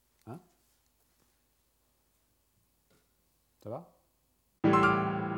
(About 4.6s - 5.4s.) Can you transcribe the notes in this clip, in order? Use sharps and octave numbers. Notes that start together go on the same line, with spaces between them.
A2 E3 G3
C6 E6
D6 F6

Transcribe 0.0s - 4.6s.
Hein Ça va?